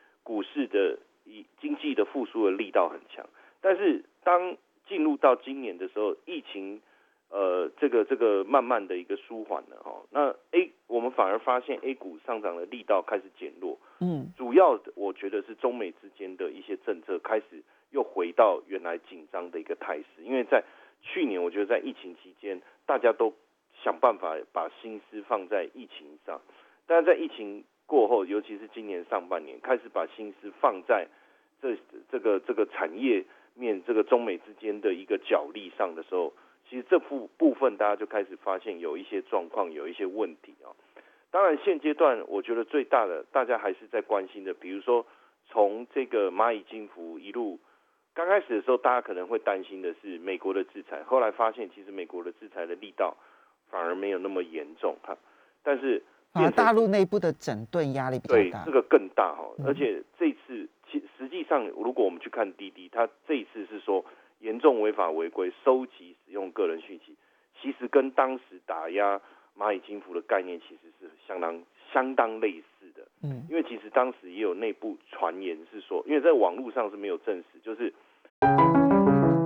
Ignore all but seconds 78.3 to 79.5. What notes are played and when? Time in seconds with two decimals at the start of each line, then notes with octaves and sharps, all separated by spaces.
78.42 C#3 G5
78.58 E3 B5
78.75 C#4
78.91 G3
79.06 C#3
79.22 E3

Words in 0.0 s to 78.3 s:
股市的以经济的复苏的力道很强。但是当进入到今年的时候，疫情 呃，这个这个慢慢的一个舒缓了哈，那 A 我们反而发现 A 股上涨的力道开始减弱，嗯，主要我觉得是中美之间的一些政策开始又回到原来紧张的一个态势，因为在 去年我觉得在疫情期间大家都想办法把心思放在疫情上，但是在疫情过后，尤其是今年上半年开始把心思放在这这个这个产业面这个中美之间的一个角力上的时候。其实这部部分大家就开始发现有一些状况，有一些问题啊。当然现阶段我觉得最大的大家还是在关心的，比如说从这个蚂蚁金服一路刚开始的时候，大家可能会担心的是美国的制裁，后来发现其实美国的制裁的力道反而没有那么严重哈。但是啊，大陆内部的整顿压力比较大，这个更大哈。而且这次其实际上如果我们去看滴滴，它这一次是说。严重违法违规收集使用个人讯息，其实跟当时打压蚂蚁金服的概念其实是相当相当类似的。嗯，因为其实当时也有内部传言是说，因为在网络上是没有证实，就是